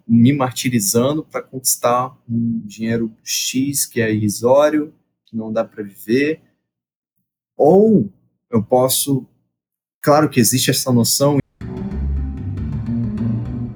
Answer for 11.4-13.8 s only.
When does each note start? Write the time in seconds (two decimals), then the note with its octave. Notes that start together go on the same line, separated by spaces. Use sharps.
11.61 B1
11.77 G3
11.91 C#2
12.17 C4
12.37 G1
12.57 D2
12.72 A2
12.86 A#2
13.03 G#3
13.17 A#1
13.45 B2